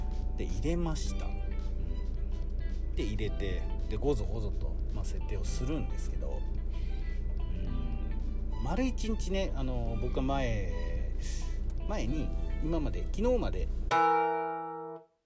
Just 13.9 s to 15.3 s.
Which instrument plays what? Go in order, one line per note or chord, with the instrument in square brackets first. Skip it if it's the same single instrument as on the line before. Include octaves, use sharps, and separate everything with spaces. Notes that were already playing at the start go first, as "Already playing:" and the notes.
[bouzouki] E3 A#4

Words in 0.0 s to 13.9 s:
で入れました、うん、で入れてでごぞごぞと、まあ、設定をするんですけど。丸一日ねあの僕は前前に今まで昨日まで